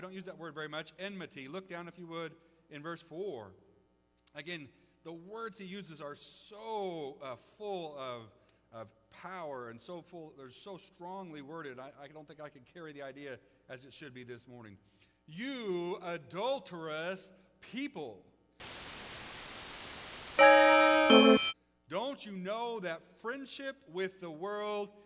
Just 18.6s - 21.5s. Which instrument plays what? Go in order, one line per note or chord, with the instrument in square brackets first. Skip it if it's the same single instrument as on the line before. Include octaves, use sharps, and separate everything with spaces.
[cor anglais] D#4 [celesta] C#5 G#5 G#6 [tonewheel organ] A#5 [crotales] E6 D7
[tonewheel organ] A3 C4 [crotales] D#7 G7